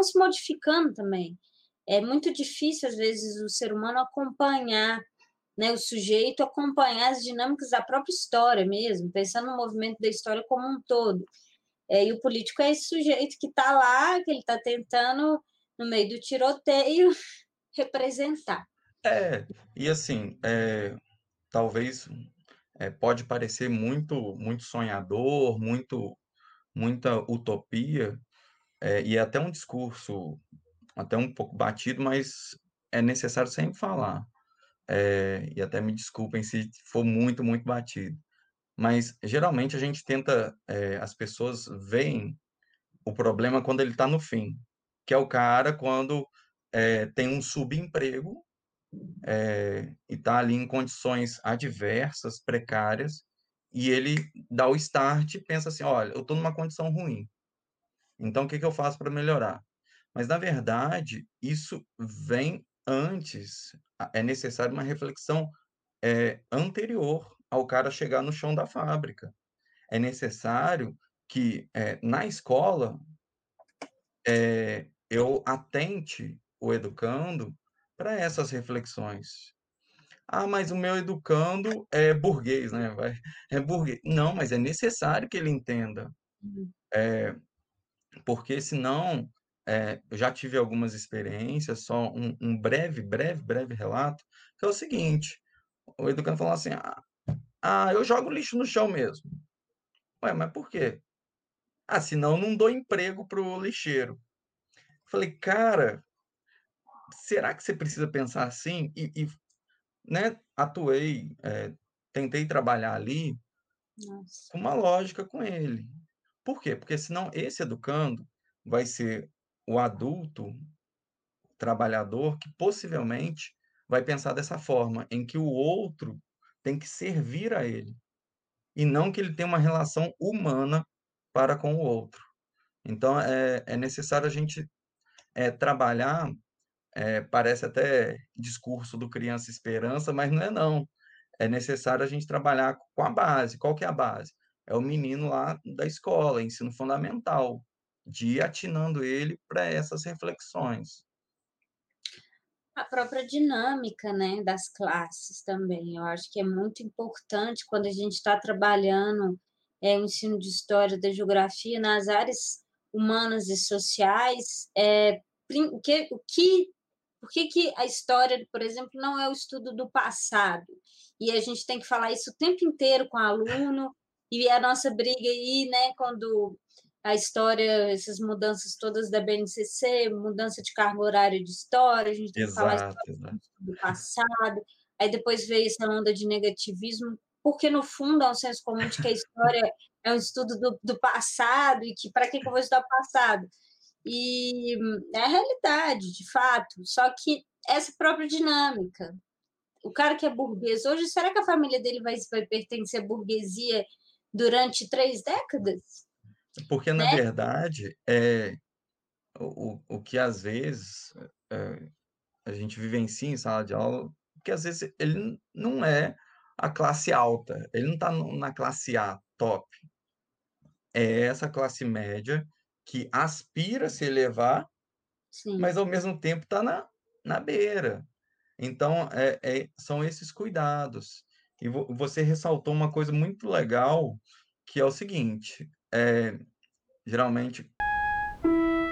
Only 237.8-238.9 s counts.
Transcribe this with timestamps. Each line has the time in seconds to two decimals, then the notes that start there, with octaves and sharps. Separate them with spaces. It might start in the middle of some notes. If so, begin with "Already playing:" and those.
Already playing: G#5
238.44 E4 E5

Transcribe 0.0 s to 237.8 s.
se modificando também. É muito difícil, às vezes, o ser humano acompanhar né, o sujeito acompanhar as dinâmicas da própria história mesmo, pensando no movimento da história como um todo. É, e o político é esse sujeito que está lá, que ele está tentando, no meio do tiroteio, representar. É, e assim, é, talvez é, pode parecer muito, muito sonhador, muito, muita utopia, é, e é até um discurso até um pouco batido, mas é necessário sempre falar é, e até me desculpem se for muito, muito batido. Mas geralmente a gente tenta, é, as pessoas veem o problema quando ele está no fim, que é o cara quando é, tem um subemprego é, e está ali em condições adversas, precárias, e ele dá o start e pensa assim: olha, eu estou numa condição ruim, então o que, que eu faço para melhorar? Mas, na verdade, isso vem antes, é necessário uma reflexão é, anterior ao cara chegar no chão da fábrica. É necessário que é, na escola é, eu atente o educando para essas reflexões. Ah, mas o meu educando é burguês, né? É burguês. Não, mas é necessário que ele entenda. Uhum. É, porque senão é, eu já tive algumas experiências, só um, um, breve, breve, breve relato, que é o seguinte, o educando falou assim, ah, ah, eu jogo lixo no chão mesmo. Ué, mas por quê? Ah, senão não dou emprego pro lixeiro. Falei, cara, será que você precisa pensar assim? E, e né, atuei, é, tentei trabalhar ali Nossa. com uma lógica com ele. Por quê? Porque senão esse educando vai ser o adulto trabalhador que possivelmente vai pensar dessa forma, em que o outro tem que servir a ele, e não que ele tenha uma relação humana para com o outro. Então, é, é necessário a gente é, trabalhar, é, parece até discurso do Criança Esperança, mas não é não. É necessário a gente trabalhar com a base. Qual que é a base? É o menino lá da escola, ensino fundamental de ir atinando ele para essas reflexões. A própria dinâmica né, das classes também, eu acho que é muito importante quando a gente está trabalhando é, o ensino de história, da geografia nas áreas humanas e sociais, é, o que, o que, por que, que a história, por exemplo, não é o estudo do passado? E a gente tem que falar isso o tempo inteiro com o aluno, e a nossa briga aí, né, quando a história, essas mudanças todas da BNCC, mudança de cargo horário de história, a gente tem exato, que falar história do passado, aí depois veio essa onda de negativismo, porque no fundo é um senso comum de que a história é um estudo do, do passado e que para que, que eu vou estudar o passado? E é a realidade, de fato, só que essa própria dinâmica. O cara que é burguês hoje, será que a família dele vai, vai pertencer à burguesia durante três décadas? Porque, na né? verdade, é, o, o que às vezes é, a gente vivencia em sala de aula, que às vezes ele não é a classe alta, ele não está na classe A top. É essa classe média que aspira a se elevar, Sim. mas ao mesmo tempo está na, na beira. Então, é, é, são esses cuidados. E vo, você ressaltou uma coisa muito legal, que é o seguinte: é, geralmente,